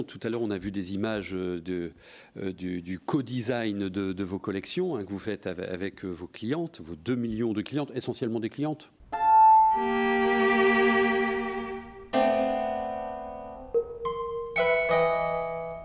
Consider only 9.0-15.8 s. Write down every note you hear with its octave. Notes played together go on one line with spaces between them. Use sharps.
F5 A5
A#3 G4
A3 B3 C4 D4
A#4
C6
B4 E5 G5 C#7
E3 D#5 G5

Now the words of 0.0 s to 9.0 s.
Tout à l'heure, on a vu des images euh, de, euh, du, du co-design de, de vos collections hein, que vous faites avec, avec, vos clientes, vos 2 millions de clientes, essentiellement des clientes.